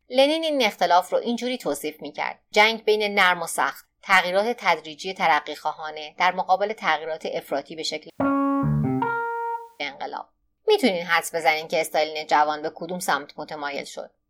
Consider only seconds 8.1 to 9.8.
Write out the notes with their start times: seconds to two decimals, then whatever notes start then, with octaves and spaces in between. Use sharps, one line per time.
8.20 C#4
8.63 D2
8.84 C3
9.02 A#4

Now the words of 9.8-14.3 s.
انقلاب. می‌تونین حدس بزنین که استالین جوان به کدوم سمت متمایل شد.